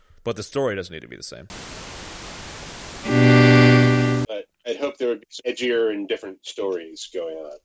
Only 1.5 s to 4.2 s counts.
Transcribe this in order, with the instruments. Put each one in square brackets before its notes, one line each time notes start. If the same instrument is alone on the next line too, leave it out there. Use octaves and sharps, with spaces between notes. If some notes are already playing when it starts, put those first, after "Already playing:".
[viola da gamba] B2 D4 G4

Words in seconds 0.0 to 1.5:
but the story doesn't need to be the same.